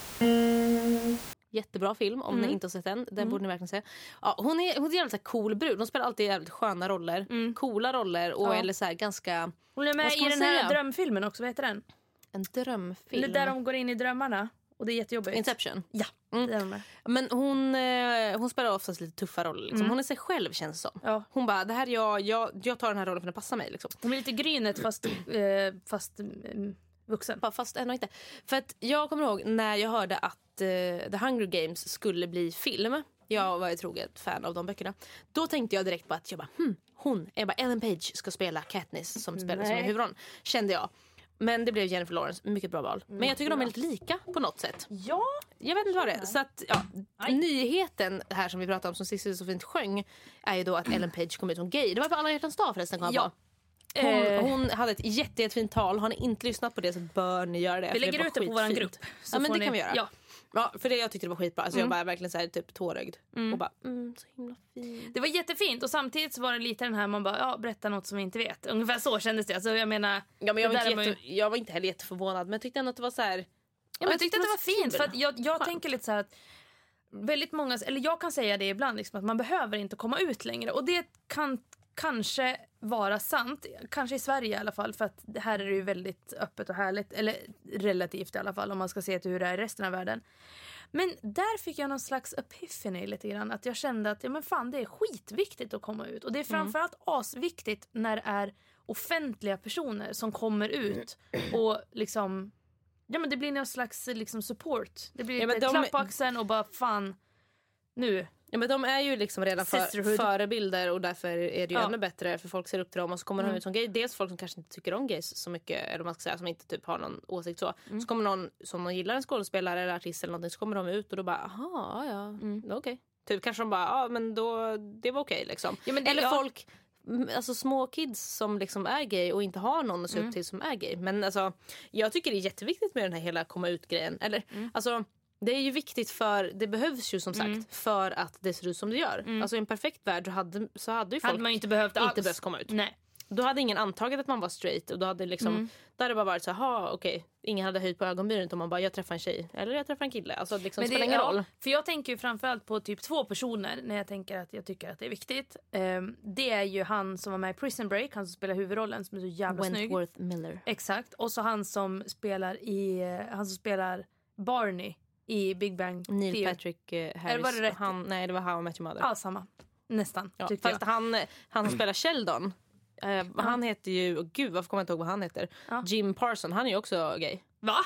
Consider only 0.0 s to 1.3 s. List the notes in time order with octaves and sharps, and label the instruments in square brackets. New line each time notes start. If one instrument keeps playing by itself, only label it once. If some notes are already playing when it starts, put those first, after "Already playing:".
[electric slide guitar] A#3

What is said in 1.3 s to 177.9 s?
Jättebra film om ni inte har sett den. Den borde ni verkligen se. Ja, hon, är, hon är en jävligt så cool brud. Hon spelar alltid jävligt sköna roller. Coola roller och Ja. eller så ganska... Hon är med i den här säga? drömfilmen också, vad heter den? En drömfilm. Eller Där de går in i drömmarna och det är jättejobbigt. Inception. Ja, Mm. Men hon, eh, hon spelar oftast lite tuffa roller. Liksom. Hon är sig själv känns det som. Ja. Hon bara, det här är jag, jag, jag tar den här rollen för den passar mig. Liksom. Hon är lite grynet fast, eh, fast mm, vuxen. Bara, Fast ändå inte. För att jag kommer ihåg när jag hörde att eh, The Hunger Games skulle bli film. Jag var ett troget fan av de böckerna. Då tänkte jag direkt på att jag bara, hmm, hon, bara, Ellen Page ska spela Katniss som spelar som huvudrollen. Kände jag. Men det blev Jennifer Lawrence, mycket bra val. Men jag tycker de är lite lika på något sätt. Ja. Jag vet inte vad det är. Så att, ja, nyheten här som vi pratade om som Cissi så fint sjöng är ju då att Ellen Page kom ut som gay. Det var på alla hjärtans dag förresten kom Ja. på. Hon, Eh. hon hade ett jätte, jättefint tal. Har ni inte lyssnat på det så bör ni göra det. Vi det lägger var ut det på vår grupp. så Ja men det ni- kan vi göra. Ja. Ja, för det jag tyckte det var skitbra. Alltså Jag var verkligen så här, typ tårögd. Och bara, mm, så himla fint. Det var jättefint och samtidigt så var det lite den här man bara, ja berätta något som vi inte vet. Ungefär så kändes det. Alltså, jag menar, Ja, men jag, var inte jätte, jag var inte heller jätteförvånad men jag tyckte ändå att det var så här. Ja, men jag tyckte att det var fint för att jag, jag tänker lite så här att väldigt många, eller jag kan säga det ibland liksom, att man behöver inte komma ut längre och det kan kanske vara sant. Kanske i Sverige i alla fall. För att här är det ju väldigt öppet och härligt. Eller relativt i alla fall om man ska se till hur det är i resten av världen. Men där fick jag någon slags epiphany lite grann. Att jag kände att ja, men fan, det är skitviktigt att komma ut. Och det är framförallt asviktigt när det är offentliga personer som kommer ut och liksom Ja men det blir någon slags liksom, support. Det blir Ja, lite de- klapp på axeln och bara fan nu. Ja, men de är ju liksom redan för, förebilder och därför är det ju Ja. ännu bättre för folk ser upp till dem och så kommer de Mm. ut som gay. Dels folk som kanske inte tycker om gays så mycket eller man ska säga som inte typ har någon åsikt så. Mm. Så kommer någon som de gillar en skådespelare eller artist eller någonting så kommer de ut och då bara aha ja Mm. okej. Typ kanske de bara ja men då det var okej liksom. Ja, men eller ja. folk mm, Alltså små kids som liksom är gay och inte har någon att se upp Mm. till som är gay. Men alltså jag tycker det är jätteviktigt med den här hela komma ut grejen. Eller Mm. alltså det är ju viktigt för det behövs ju som sagt för att det ser ut som det gör. Alltså i en perfekt värld så hade, så hade ju folk Mm. Hade man inte behövt inte alls. behövt komma ut. Nej. Då hade ingen antagit att man var straight och då hade liksom, Mm. då hade det bara varit så här, "Ha, okej, ingen hade höjt på ögonbrynen utan man bara jag träffar en tjej eller jag träffar en kille. Alltså det liksom, Men spelar det, ingen ja, roll. För jag tänker ju framförallt på typ två personer när jag tänker att jag tycker att det är viktigt. Ehm, det är ju han som var med i Prison Break, han som spelar huvudrollen som är så jävla snygg. Wentworth Miller. Exakt. Och så han som spelar i, eh, han som spelar Barney i Big Bang Neil Theory. Patrick eh, Harris. Eller var det rätt? Han, nej det var How I Met Your Mother. Ja, samma. Nästan, Ja, tyckte fast jag. han, han spelar Sheldon, eh, han heter ju, oh, gud varför kommer jag inte ihåg vad han heter? Ja. Jim Parson, han är ju också gay. Va?